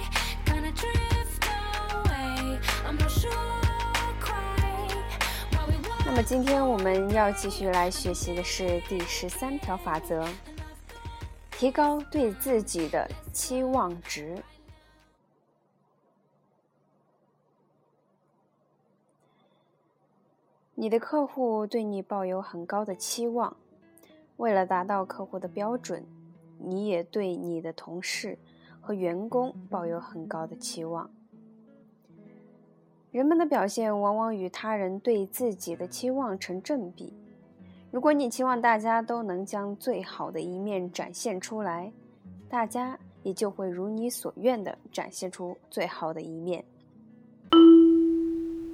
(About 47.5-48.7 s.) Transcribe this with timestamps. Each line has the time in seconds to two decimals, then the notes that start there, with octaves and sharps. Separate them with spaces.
47.53 E4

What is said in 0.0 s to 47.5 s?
那么今天我们要继续来学习的是第十三条法则：提高对自己的期望值。你的客户对你抱有很高的期望，为了达到客户的标准，你也对你的同事和员工抱有很高的期望。人们的表现往往与他人对自己的期望成正比。如果你期望大家都能将最好的一面展现出来，大家也就会如你所愿地展现出最好的一面。